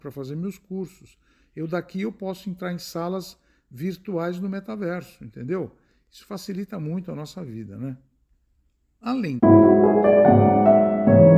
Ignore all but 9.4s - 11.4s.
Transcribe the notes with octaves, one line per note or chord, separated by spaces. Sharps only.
G#2 F#3 E4
F#4
G#4
D5
G#2 F#3 F#5
E5
G#2 E3 C#5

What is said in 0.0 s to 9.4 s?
para fazer meus cursos. Eu daqui eu posso entrar em salas virtuais no metaverso, entendeu? Isso facilita muito a nossa vida, né? Além